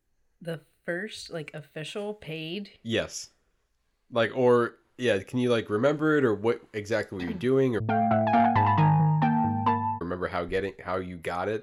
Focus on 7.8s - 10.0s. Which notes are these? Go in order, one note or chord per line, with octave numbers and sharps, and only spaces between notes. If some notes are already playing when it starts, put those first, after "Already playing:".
Already playing: A2
A3 F5 G5
A2 E5 F#5
G#5
A#3 F5 G5
F#5 G#5
G#2 A5 B5
A5 B5
D#3 G#5 A#5
D#3
A#3 G5 A5
G#2
A#3 A5 B5